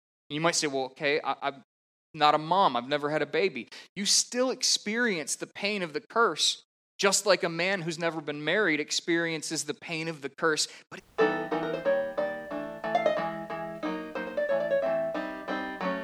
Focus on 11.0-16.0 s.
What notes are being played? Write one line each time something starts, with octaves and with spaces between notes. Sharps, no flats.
E3 G3 B3 D#4 A4
E3 G3 B3 D#4 A#4
A#4
C5
D#3 G3 A#3 C#5
D#3 G3 A#3 D5
E3 A3 D4
E3 A3
F5
D#5
E3 G#3
E3 G#3
F#3 A#3 D#4
F#3 A#3 D#4 C5
C5
D5
E3 A3 C#5
D5
C#5
E3 A3 C4 E5
G3 C4 D#4
G3 C4 D#4
F#3 A3 C#4